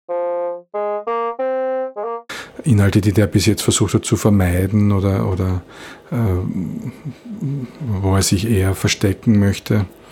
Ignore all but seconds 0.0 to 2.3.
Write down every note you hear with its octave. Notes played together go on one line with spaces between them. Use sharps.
F3
G#3
A#3
C4
G#3
A#3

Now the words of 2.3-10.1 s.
Inhalte, die der bis jetzt versucht hat zu vermeiden oder, oder wo er sich eher verstecken möchte